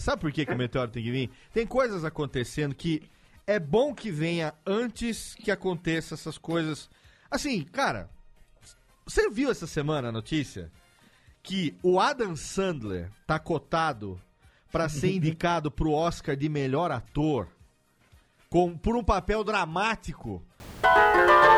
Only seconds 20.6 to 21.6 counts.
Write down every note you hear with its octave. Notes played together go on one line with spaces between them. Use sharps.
E5 F#5 B5 C6
G#4 A#4
F4 C5
A#4 D5 B5 C6
A4 C5 D5 A5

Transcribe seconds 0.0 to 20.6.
Sabe por que, que o meteoro tem que vir? Tem coisas acontecendo que é bom que venha antes que aconteça essas coisas. Assim, cara, você viu essa semana a notícia? Que o Adam Sandler tá cotado pra ser indicado pro Oscar de melhor ator com, por um papel dramático